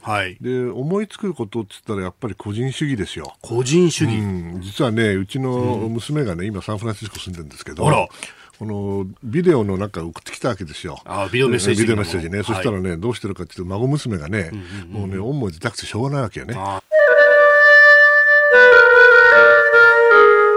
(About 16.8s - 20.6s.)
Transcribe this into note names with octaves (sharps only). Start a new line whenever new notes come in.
D#5
D5
B4
D5
B4
A#4
B4
A#4
D5
A#4
G#4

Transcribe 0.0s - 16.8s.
はい、で思いつくことって言ったらやっぱりぱり個人主義ですよ。個人主義、うん、実はね、うちの娘がね、今サンフランシスコ住んでるんですけど、このビデオの中送ってきたわけですよ。あビデオメッセージ。ビデオメッセージね。そしたらね、どうしてるかっていうと、孫娘がね、もうね、おんも出たくてしょうがないわけよね。